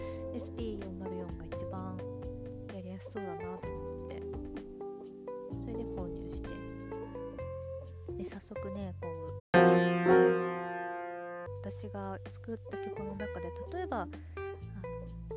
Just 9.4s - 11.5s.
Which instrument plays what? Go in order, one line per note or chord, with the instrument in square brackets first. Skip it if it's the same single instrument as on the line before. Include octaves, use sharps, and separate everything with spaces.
[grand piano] F3 [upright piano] F#3 C4 F#4 A#4
[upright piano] F#3 C4 F#4 A#4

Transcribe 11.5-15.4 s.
私が作った曲の中で例えばあの